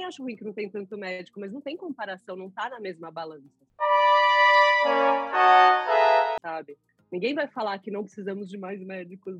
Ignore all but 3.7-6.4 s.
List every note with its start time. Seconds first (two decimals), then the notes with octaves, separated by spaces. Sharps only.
3.82 D5 B5
4.85 A#3 C#4
5.33 D#4 F#4 C#5 D#5 F#5 A5
5.88 G#4 A4 B4 E5 F5 A#5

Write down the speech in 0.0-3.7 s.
acho ruim que não tem tanto médico, mas não tem comparação, não tá na mesma balança,